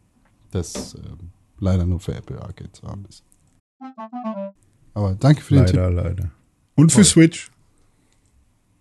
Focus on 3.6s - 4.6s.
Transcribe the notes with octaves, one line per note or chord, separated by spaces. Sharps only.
C4
A3
B3
A3
G3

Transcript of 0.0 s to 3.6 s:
das ähm, leider nur für Apple Arcade zu haben ist.